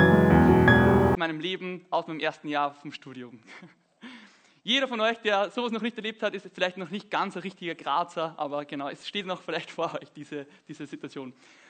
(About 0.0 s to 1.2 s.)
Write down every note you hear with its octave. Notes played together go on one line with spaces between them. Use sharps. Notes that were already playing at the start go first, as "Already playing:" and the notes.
Already playing: F#2 C#3 E3 G#6 A6
G#3
E2
B2
E1 G#6
G3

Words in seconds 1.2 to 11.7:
meinem Leben, aus meinem ersten Jahr vom Studium. Jeder von euch, der sowas noch nicht erlebt hat, ist vielleicht noch nicht ganz ein richtiger Grazer, aber genau, es steht noch vielleicht vor euch, diese, diese Situation.